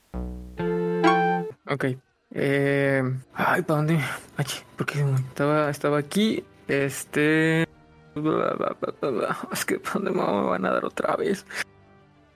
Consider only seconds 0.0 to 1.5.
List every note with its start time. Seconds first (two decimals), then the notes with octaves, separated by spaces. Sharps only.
0.14 B1
0.59 F3 A4
1.04 E4 F4 G5 C#6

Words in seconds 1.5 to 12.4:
Ok. Eh, ay, ¿para dónde? Ay, porque estaba, estaba aquí. Este. bla, bla, bla, bla, bla. Es que ¿para dónde me van a dar otra vez?